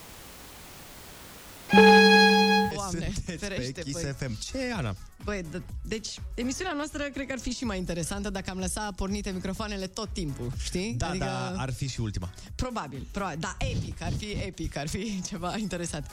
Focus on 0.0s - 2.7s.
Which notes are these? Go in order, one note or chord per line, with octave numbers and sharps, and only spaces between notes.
G3 A4 G#5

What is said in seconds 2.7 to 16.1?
Doamne, Sunteți ferește, pe Kiss băi. FM. Ce e, Ana? Băi, d- deci, emisiunea noastră cred că ar fi și mai interesantă dacă am lăsat pornite microfoanele tot timpul, știi? Da, adică, da, ar fi și ultima. Probabil, probabil. Da, epic, ar fi epic, ar fi ceva interesant.